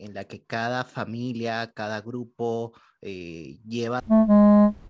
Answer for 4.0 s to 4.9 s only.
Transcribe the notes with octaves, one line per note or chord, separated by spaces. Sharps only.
A3
G#3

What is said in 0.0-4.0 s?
en la que cada familia, cada grupo eh, lleva